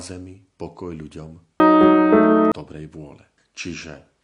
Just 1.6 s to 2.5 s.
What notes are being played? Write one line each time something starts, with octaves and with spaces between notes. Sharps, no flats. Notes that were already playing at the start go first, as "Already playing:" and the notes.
Already playing: F#3 D#4
F#3
A3